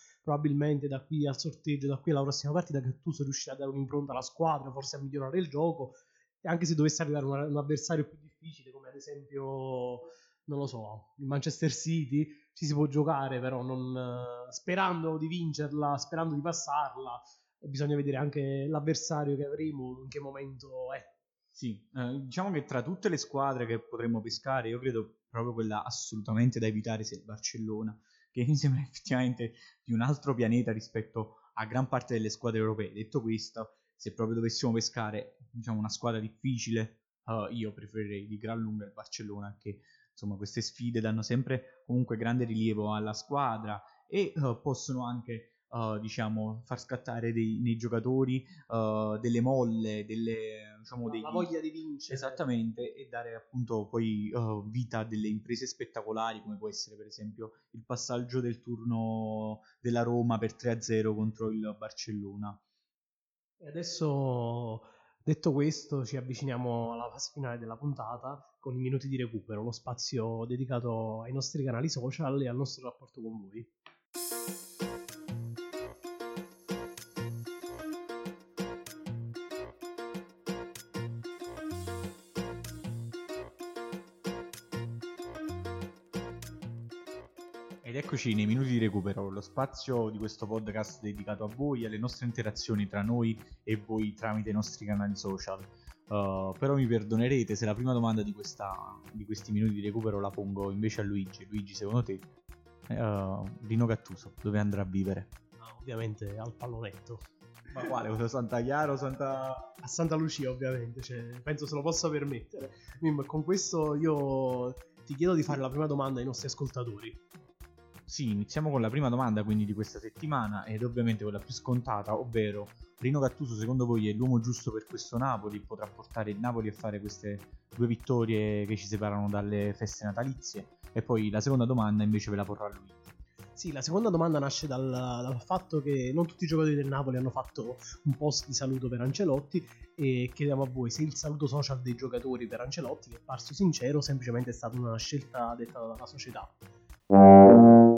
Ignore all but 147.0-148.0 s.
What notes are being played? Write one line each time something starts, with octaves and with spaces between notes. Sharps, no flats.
G2
A#2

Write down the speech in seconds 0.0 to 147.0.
Probabilmente da qui al sorteggio, da qui alla prossima partita, Gattuso riuscirà a dare un'impronta alla squadra, forse a migliorare il gioco. Anche se dovesse arrivare un, un avversario più difficile, come ad esempio, non lo so, il Manchester City, ci si può giocare, però non, sperando di vincerla, sperando di passarla. Bisogna vedere anche l'avversario che avremo, in che momento è. Sì, eh, diciamo che tra tutte le squadre che potremmo pescare, io credo proprio quella assolutamente da evitare sia il Barcellona, che mi sembra effettivamente di un altro pianeta rispetto a gran parte delle squadre europee. Detto questo, se proprio dovessimo pescare diciamo, una squadra difficile, uh, io preferirei di gran lunga il Barcellona, che insomma queste sfide danno sempre comunque grande rilievo alla squadra e uh, possono anche uh, diciamo, far scattare dei, nei giocatori uh, delle molle, delle, diciamo, dei... la voglia di vincere. Esattamente, e dare appunto poi uh, vita a delle imprese spettacolari, come può essere per esempio il passaggio del turno della Roma per 3-0 contro il Barcellona. E adesso Detto questo, ci avviciniamo alla fase finale della puntata con i minuti di recupero, lo spazio dedicato ai nostri canali social e al nostro rapporto con voi. Ed eccoci nei minuti di recupero, lo spazio di questo podcast dedicato a voi, alle nostre interazioni tra noi e voi tramite i nostri canali social. Uh, però mi perdonerete se la prima domanda di, questa, di, questi minuti di recupero la pongo invece a Luigi. Luigi, secondo te, uh, Rino Gattuso dove andrà a vivere? Ah, ovviamente al pallonetto. Ma quale? Santa Chiara o Santa... A Santa Lucia ovviamente, cioè, penso se lo possa permettere. Mim, con questo io ti chiedo di fare la prima domanda ai nostri ascoltatori. Sì, iniziamo con la prima domanda quindi di questa settimana ed ovviamente quella più scontata, ovvero Rino Gattuso secondo voi è l'uomo giusto per questo Napoli? Potrà portare il Napoli a fare queste due vittorie che ci separano dalle feste natalizie? E poi la seconda domanda invece ve la porrà lui. Sì, la seconda domanda nasce dal, dal, fatto che non tutti i giocatori del Napoli hanno fatto un post di saluto per Ancelotti e chiediamo a voi se il saluto social dei giocatori per Ancelotti, che è parso sincero, semplicemente è stata una scelta dettata dalla società.